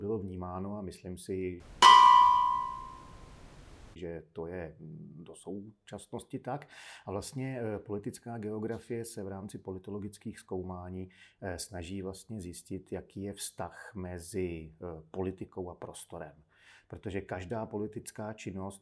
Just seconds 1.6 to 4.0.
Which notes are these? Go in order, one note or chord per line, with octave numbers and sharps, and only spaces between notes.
B5 C6 D6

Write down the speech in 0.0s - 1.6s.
bylo vnímáno a myslím si,